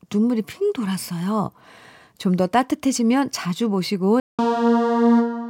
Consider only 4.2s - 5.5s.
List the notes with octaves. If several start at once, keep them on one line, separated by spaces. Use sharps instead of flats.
A#3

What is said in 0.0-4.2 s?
눈물이 핑 돌았어요. 좀더 따뜻해지면 자주 모시고